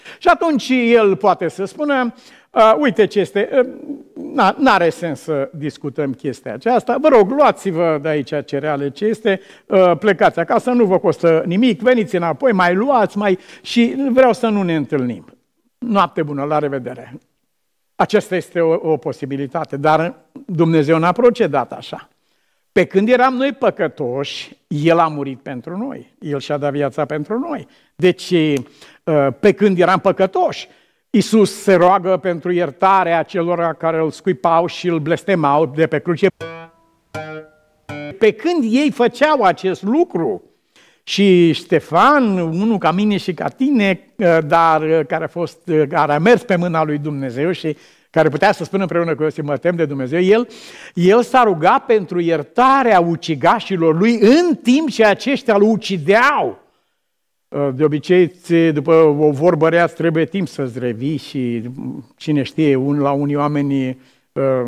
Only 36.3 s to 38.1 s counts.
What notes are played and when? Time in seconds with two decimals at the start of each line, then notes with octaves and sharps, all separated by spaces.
36.41 E3
37.14 D#3
37.89 D3